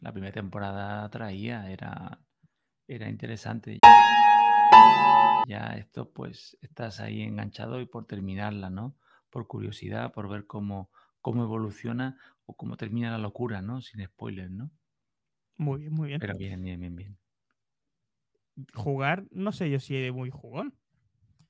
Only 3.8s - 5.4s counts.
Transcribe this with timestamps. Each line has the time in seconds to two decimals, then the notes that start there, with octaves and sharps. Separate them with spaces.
3.83 G#5 A#5
4.72 A5 B5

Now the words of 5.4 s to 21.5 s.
Ya esto, pues, estás ahí enganchado y por terminarla, ¿no? Por curiosidad, por ver cómo, cómo evoluciona o cómo termina la locura, ¿no? Sin spoilers, ¿no? Muy bien, muy bien. Pero bien, bien, bien, bien. Jugar, no sé yo si de muy jugón.